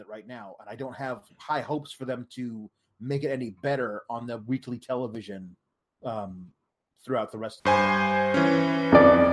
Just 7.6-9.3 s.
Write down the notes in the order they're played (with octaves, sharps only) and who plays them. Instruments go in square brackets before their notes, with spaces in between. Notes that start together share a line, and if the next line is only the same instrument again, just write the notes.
[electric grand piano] G2 C5 G#5
E3 C#4
[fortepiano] F2 D5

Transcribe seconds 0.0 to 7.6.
it right now and i don't have high hopes for them to make it any better on the weekly television um throughout the rest